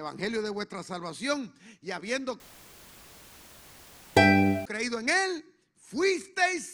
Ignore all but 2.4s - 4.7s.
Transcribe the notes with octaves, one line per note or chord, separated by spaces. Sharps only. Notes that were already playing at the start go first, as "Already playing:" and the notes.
G2 E5 G5